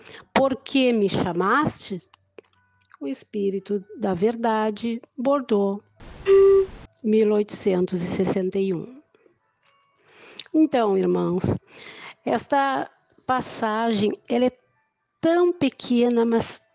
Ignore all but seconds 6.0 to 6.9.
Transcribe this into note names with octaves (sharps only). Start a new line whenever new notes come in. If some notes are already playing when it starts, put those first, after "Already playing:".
G4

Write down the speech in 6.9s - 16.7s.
1861. Então, irmãos, esta passagem ela é tão pequena, mas